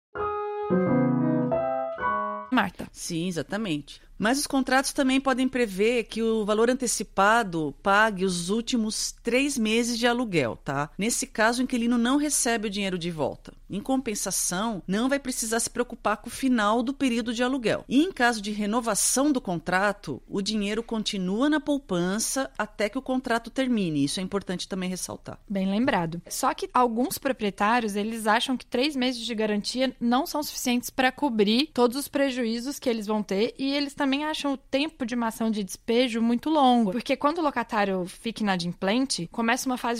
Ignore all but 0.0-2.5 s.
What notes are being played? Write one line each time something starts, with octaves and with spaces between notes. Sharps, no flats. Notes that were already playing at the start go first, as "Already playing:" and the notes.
G#4 D#6 F6
F#3 C5
C#3 E3 B3
D#4
C4 E5
G#3 B5 C#6 F#6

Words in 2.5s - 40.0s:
Marta? Sim, exatamente. Mas os contratos também podem prever que o valor antecipado pague os últimos três meses de aluguel, tá? Nesse caso, o inquilino não recebe o dinheiro de volta. Em compensação, não vai precisar se preocupar com o final do período de aluguel. E em caso de renovação do contrato, o dinheiro continua na poupança até que o contrato termine. Isso é importante também ressaltar. Bem lembrado. Só que alguns proprietários eles acham que três meses de garantia não são suficientes para cobrir todos os prejuízos que eles vão ter e eles também acham o tempo de uma ação de despejo muito longo, porque quando o locatário fica inadimplente, começa uma fase